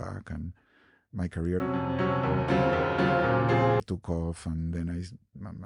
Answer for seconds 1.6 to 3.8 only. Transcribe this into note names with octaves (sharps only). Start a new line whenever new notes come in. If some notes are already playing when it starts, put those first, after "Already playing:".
Already playing: F2 C3 F#3 C#4
F2
C3 F#3 C#4
D#2
C#3 F#3 C4 F4
D#2
C#3 F#3 C4 F4
A#2
F3 C4 F4 G#4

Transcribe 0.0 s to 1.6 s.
back. And my career